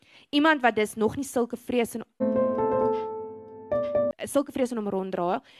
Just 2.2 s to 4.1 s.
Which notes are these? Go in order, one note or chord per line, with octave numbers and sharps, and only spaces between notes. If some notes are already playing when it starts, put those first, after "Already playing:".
Already playing: A3 C4
C5
A4
C5
A4
D5
D5